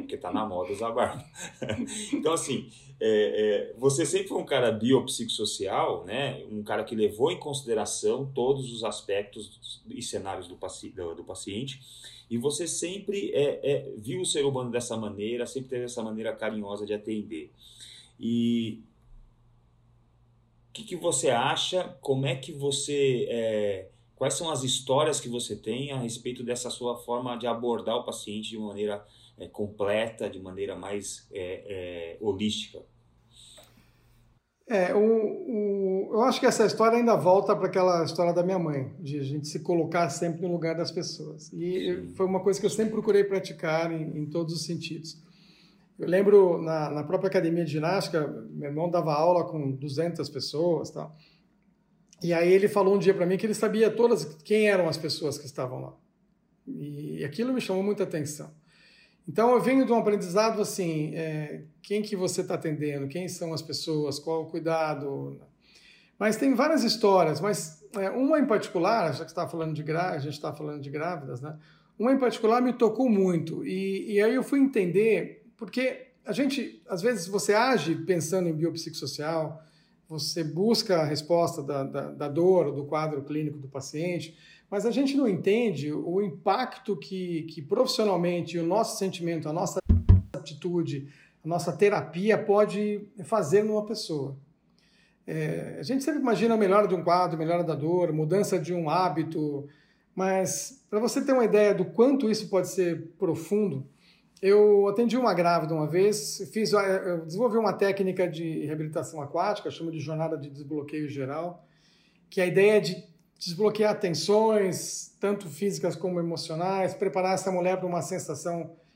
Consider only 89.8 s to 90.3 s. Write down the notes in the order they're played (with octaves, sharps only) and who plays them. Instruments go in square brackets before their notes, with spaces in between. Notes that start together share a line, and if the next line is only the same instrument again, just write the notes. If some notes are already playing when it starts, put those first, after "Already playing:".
[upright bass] F2
F#2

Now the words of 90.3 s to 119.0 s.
atitude, a nossa terapia pode fazer numa pessoa. É, a gente sempre imagina a melhora de um quadro, melhora da dor, mudança de um hábito, mas para você ter uma ideia do quanto isso pode ser profundo, eu atendi uma grávida uma vez, fiz, eu desenvolvi uma técnica de reabilitação aquática, chamo de jornada de desbloqueio geral, que a ideia é de desbloquear tensões, tanto físicas como emocionais, preparar essa mulher para uma sensação